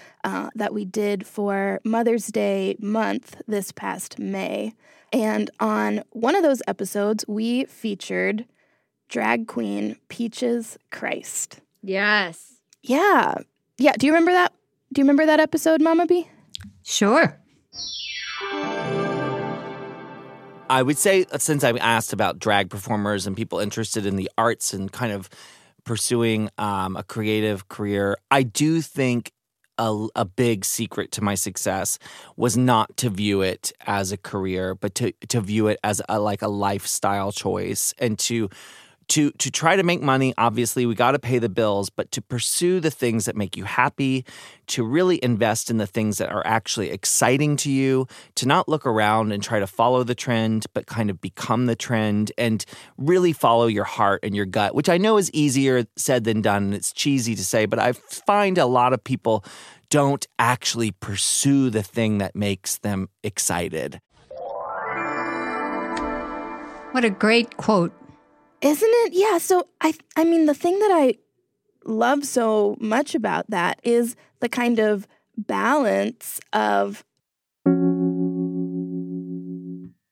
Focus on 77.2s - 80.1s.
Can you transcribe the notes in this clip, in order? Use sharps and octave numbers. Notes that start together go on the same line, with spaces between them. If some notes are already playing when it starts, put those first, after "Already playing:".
F3 C#4 F#4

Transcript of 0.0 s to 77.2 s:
uh, that we did for Mother's Day month this past May. And on one of those episodes, we featured drag queen Peaches Christ. Yes. Yeah. Yeah. Do you remember that? Do you remember that episode, Mama B? Sure. I would say, uh, since I'm asked about drag performers and people interested in the arts and kind of pursuing um, a creative career, I do think a, a, big secret to my success was not to view it as a career, but to to view it as a, like a lifestyle choice and to to to try to make money obviously we got to pay the bills but to pursue the things that make you happy to really invest in the things that are actually exciting to you to not look around and try to follow the trend but kind of become the trend and really follow your heart and your gut which i know is easier said than done and it's cheesy to say but i find a lot of people don't actually pursue the thing that makes them excited. What a great quote isn't it? Yeah. So I I mean the thing that I love so much about that is the kind of balance of